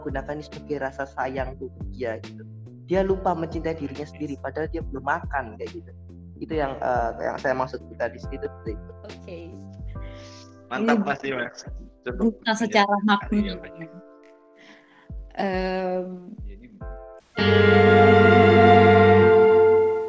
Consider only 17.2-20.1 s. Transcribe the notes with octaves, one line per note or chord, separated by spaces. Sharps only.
G2 G#3 A#3 B3 F4 A4 F5